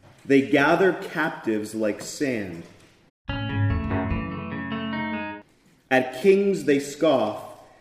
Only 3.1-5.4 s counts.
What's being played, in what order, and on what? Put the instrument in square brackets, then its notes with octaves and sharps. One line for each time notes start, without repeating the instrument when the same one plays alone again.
[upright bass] A2 [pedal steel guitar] C#4
[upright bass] G#2 [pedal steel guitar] C#3
[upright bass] E2 [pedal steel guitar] A3
[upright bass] E2
[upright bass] F#2 [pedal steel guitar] C#3
[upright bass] F#2 [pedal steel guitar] E3
[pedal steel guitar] A3
C#3
A3
D#4
G#3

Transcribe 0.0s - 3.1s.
They gather captives like sand.